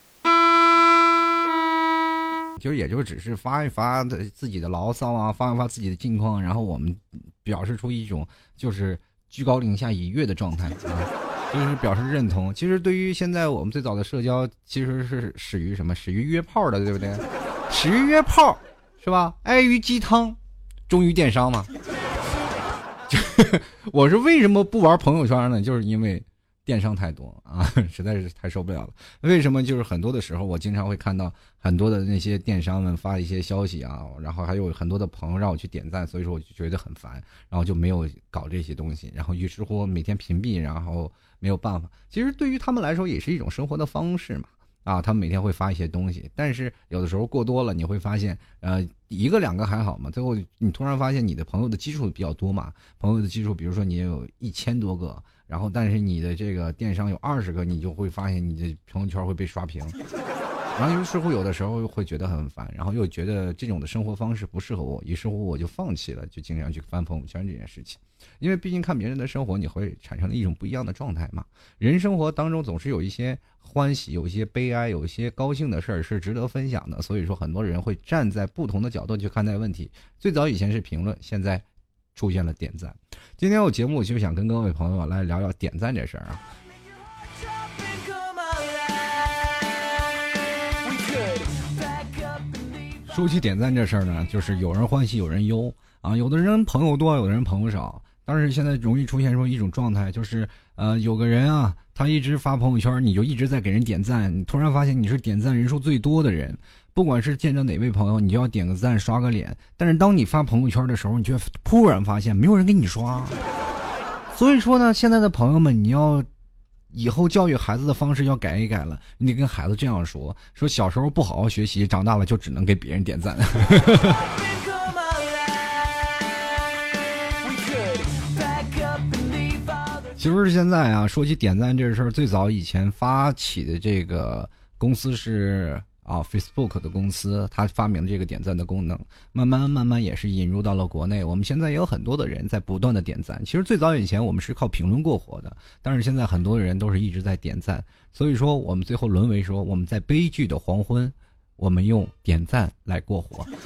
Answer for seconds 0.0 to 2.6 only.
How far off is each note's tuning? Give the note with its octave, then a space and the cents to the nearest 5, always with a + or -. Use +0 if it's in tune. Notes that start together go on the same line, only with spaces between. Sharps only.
E4 +30
E4 -30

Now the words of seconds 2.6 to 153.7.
就是也就只是发一发的自己的牢骚啊，发一发自己的近况，然后我们表示出一种就是居高临下以悦的状态啊，就是表示认同。其实对于现在我们最早的社交，其实是始于什么？始于约炮的，对不对？始于约炮。是吧？爱于鸡汤，忠于电商嘛。我是为什么不玩朋友圈呢？就是因为电商太多啊， 实在是太受不了了。为什么？就是很多的时候，我经常会看到很多的那些电商们发一些消息啊，然后还有很多的朋友让我去点赞，所以说我就觉得很烦，然后就没有搞这些东西。然后于是乎每天屏蔽，然后没有办法。其实对于他们来说，也是一种生活的方式嘛。啊，他们每天会发一些东西，但是有的时候过多了，你会发现，呃，一个两个还好嘛，最后你突然发现你的朋友的基数比较多嘛，朋友的基数，比如说你有一千多个，然后但是你的这个电商有二十个，你就会发现你的朋友圈会被刷屏。然后于是乎，有的时候会觉得很烦，然后又觉得这种的生活方式不适合我，于是乎我就放弃了，就经常去翻朋友圈这件事情。因为毕竟看别人的生活你会产生一种不一样的状态嘛。人生活当中总是有一些欢喜有一些悲哀有一些高兴的事儿是值得分享的。所以说很多人会站在不同的角度去看待问题。最早以前是评论现在出现了点赞。今天我节目就想跟各位朋友来聊聊点赞这事儿啊。说起点赞这事儿呢就是有人欢喜有人忧。啊有的人朋友多有的人朋友少。但是现在容易出现说一种状态，就是呃，有个人啊，他一直发朋友圈，你就一直在给人点赞，你突然发现你是点赞人数最多的人。不管是见着哪位朋友，你就要点个赞，刷个脸。但是当你发朋友圈的时候，你却突然发现没有人给你刷。所以说呢，现在的朋友们，你要以后教育孩子的方式要改一改了。你得跟孩子这样说：说小时候不好好学习，长大了就只能给别人点赞。其实现在啊，说起点赞这事儿，最早以前发起的这个公司是。啊，Facebook 的公司，它发明了这个点赞的功能，慢慢慢慢也是引入到了国内。我们现在也有很多的人在不断的点赞。其实最早以前我们是靠评论过活的，但是现在很多人都是一直在点赞。所以说，我们最后沦为说我们在悲剧的黄昏。我们用点赞来过活，